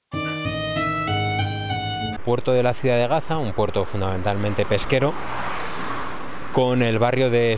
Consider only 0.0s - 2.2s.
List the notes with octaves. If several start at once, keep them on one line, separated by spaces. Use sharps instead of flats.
D#3 D5
A1 D#5
D#3 E5
G#2 F#5
G#2 G5
A1 F#5
A3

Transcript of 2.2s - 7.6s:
puerto de la ciudad de Gaza, un puerto fundamentalmente pesquero, con el barrio de